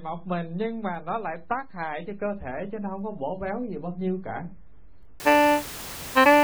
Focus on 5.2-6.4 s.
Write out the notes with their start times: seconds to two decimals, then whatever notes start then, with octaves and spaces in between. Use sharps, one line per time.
5.26 D4
6.16 C4
6.26 D4